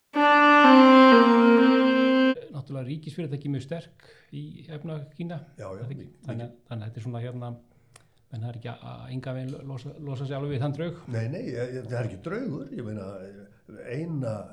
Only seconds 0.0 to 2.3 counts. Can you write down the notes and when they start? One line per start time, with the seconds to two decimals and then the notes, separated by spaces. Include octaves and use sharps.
0.15 D4
0.64 C4
1.12 A#3
1.61 C4